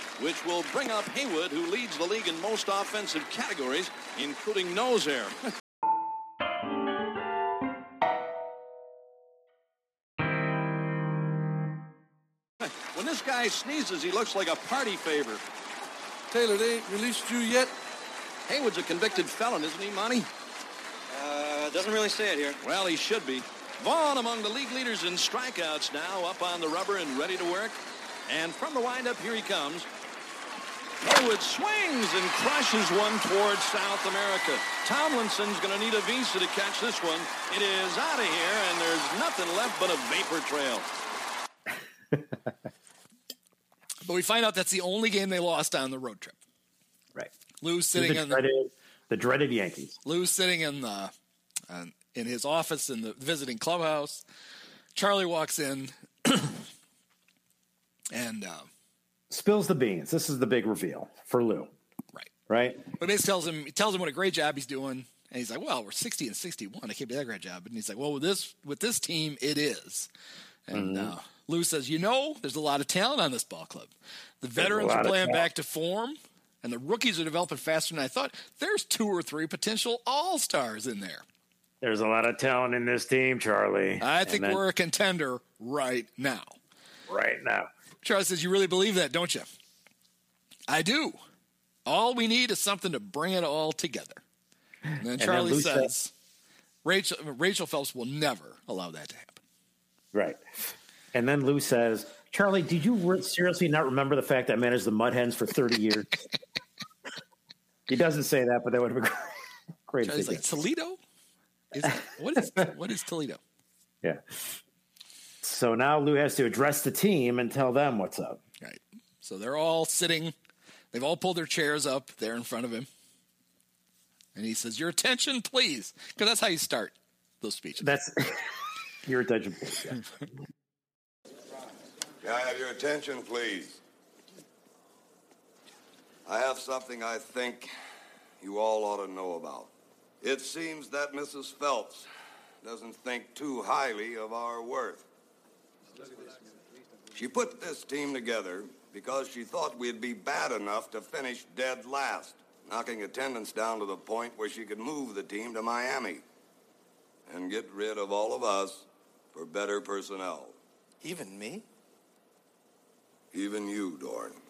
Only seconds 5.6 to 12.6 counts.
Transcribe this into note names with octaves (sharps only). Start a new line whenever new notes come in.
A5
E4 D5 D#5 F5 C6
A3 C#4 D4 G4
G4 D5 F#5 G#5
A3 G#4
G4 A#4 B4 F5 A5
C4 C5 F5
B4 D#5 E5 F#5 A#5
D#3 G3 C4 E4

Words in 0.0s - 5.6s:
which will bring up Haywood, who leads the league in most offensive categories, including nose hair.